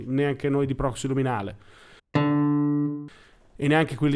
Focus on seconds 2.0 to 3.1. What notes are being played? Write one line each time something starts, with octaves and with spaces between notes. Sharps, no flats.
D3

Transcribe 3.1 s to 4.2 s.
E neanche quelli